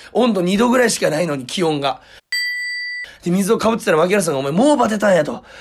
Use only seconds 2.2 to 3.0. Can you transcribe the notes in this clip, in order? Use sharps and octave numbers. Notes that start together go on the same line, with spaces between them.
B6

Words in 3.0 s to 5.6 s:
で、水をかぶってたら、牧原さんが、お前もうバテたんやと。